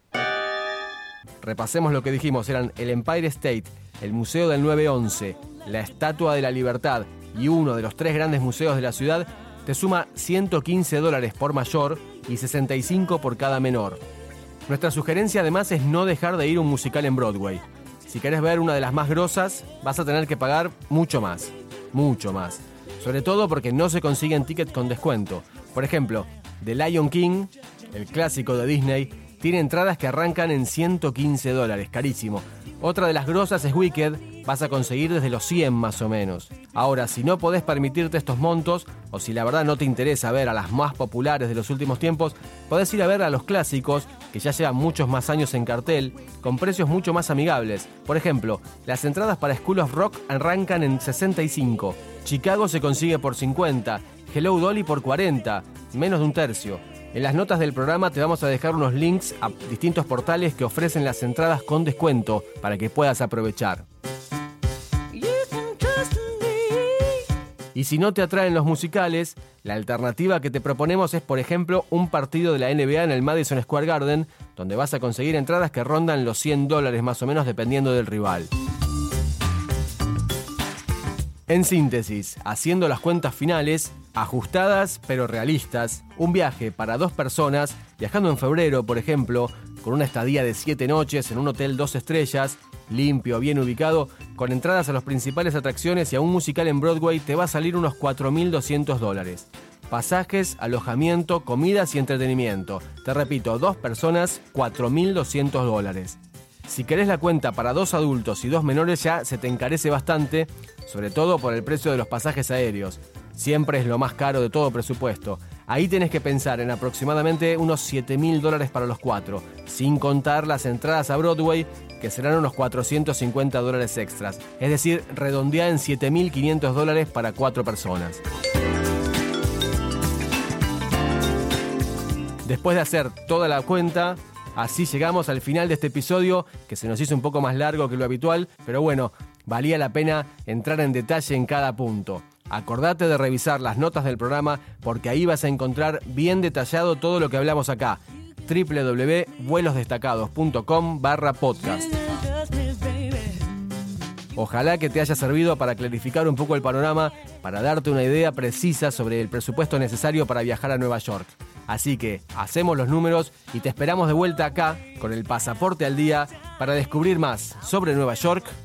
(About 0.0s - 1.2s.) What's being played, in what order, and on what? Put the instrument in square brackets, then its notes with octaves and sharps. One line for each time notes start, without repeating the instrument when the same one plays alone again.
[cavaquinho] G4 [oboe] D#5 [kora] F#5 [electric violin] G#5 A6